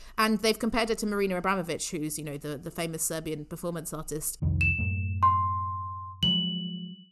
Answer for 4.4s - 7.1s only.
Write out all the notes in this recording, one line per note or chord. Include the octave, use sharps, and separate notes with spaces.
C2 F2 D#3
E7
F#2 A2
C6
F3 F#3 G#3 F#7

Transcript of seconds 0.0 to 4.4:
And they've compared it to Marina Abramovic who's you know the the famous Serbian performance artist.